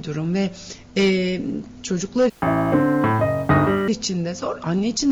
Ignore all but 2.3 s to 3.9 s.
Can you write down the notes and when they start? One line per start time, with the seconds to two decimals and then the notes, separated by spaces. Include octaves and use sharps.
2.42 A1 E4
2.72 D3 C4
3.04 A2
3.18 F#1 D#5
3.49 G1 D2 G#2 D#6 A#6
3.67 G3